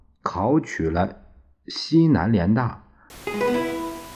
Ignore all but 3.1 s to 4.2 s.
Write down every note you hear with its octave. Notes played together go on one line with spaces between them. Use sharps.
G#4
G#3
B4
B3
E4